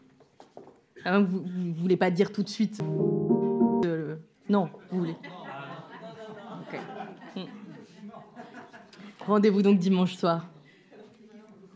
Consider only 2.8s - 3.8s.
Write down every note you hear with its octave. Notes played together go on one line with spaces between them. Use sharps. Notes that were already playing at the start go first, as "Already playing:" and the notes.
Already playing: D#3 G3
G3
F3 G#3
G3 A#3
G3 A#3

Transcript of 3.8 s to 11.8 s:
Euh, non, vous voulez. Hmm. Rendez-vous donc dimanche soir.